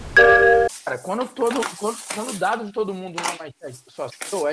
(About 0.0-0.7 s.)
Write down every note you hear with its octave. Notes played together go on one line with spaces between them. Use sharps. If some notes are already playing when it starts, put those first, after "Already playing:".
G4 A#4 D5 F5 G#6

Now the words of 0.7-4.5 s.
cara, quando todo, quando, quando o dado de todo mundo não é mais só a